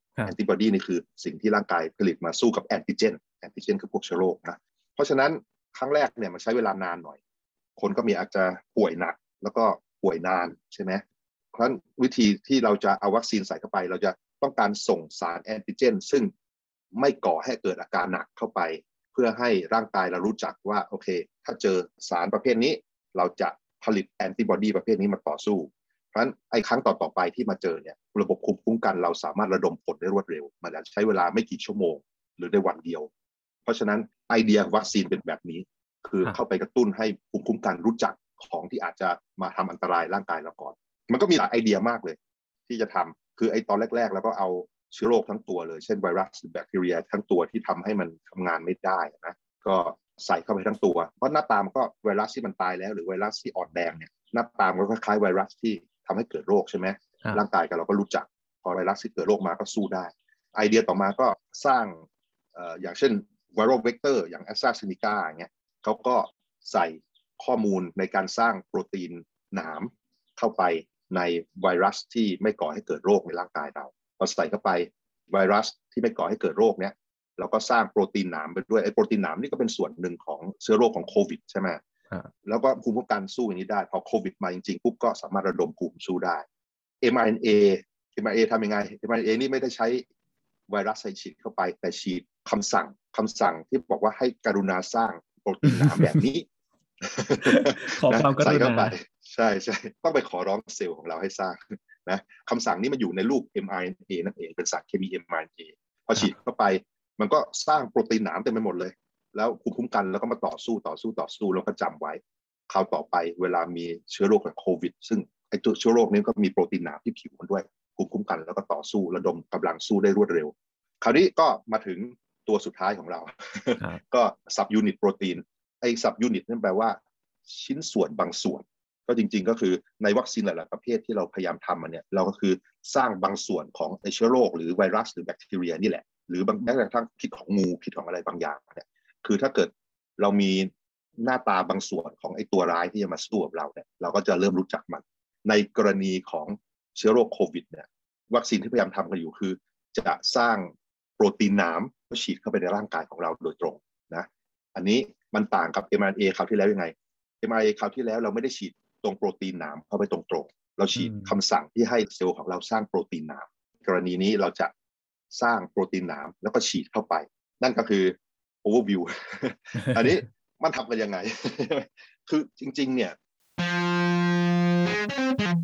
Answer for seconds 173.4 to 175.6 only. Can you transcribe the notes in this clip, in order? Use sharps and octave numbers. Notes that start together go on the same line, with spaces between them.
F3
G#3
C#4
C4
G#3
F3